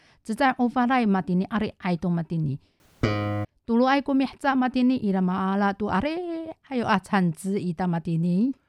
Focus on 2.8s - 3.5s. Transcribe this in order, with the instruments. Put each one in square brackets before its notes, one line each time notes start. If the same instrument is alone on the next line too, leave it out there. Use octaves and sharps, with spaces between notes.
[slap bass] G#2